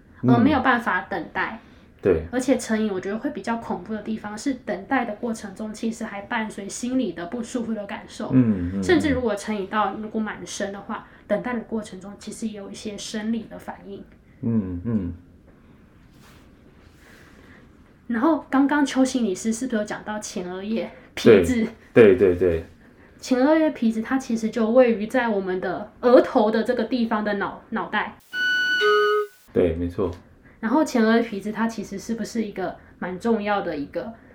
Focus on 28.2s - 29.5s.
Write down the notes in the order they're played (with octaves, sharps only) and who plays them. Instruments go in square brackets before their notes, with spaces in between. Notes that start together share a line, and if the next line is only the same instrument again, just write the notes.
[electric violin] F#6
[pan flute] G#4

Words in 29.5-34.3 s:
对，没错。然后前额皮质，它其实是不是一个蛮重要的一个